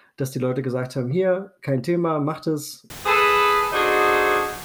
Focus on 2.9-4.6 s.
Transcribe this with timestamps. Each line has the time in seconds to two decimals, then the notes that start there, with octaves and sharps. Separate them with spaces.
3.06 G#4 A4 B4
3.72 D4 D#4 F#4 G#4 A4 C5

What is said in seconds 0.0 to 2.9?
dass die Leute gesagt haben, hier, kein Thema, macht es.